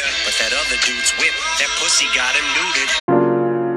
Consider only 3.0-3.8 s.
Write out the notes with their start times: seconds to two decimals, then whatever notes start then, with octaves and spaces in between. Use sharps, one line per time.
3.08 C#3 F#3 A#3 D4 F4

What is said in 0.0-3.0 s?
But that other dude's whip, that pussy got him neutered.